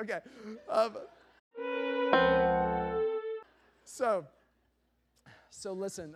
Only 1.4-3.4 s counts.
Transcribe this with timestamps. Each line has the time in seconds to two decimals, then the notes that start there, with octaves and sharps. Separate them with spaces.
1.58 C#4 A#4 B4
2.13 C#2 F3 C4 F#5
2.63 A4